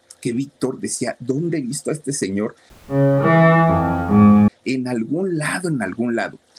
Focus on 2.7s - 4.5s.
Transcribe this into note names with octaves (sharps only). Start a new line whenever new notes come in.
C#3
E3
F2
G#2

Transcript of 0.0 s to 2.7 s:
que Víctor decía, ¿dónde he visto a este señor?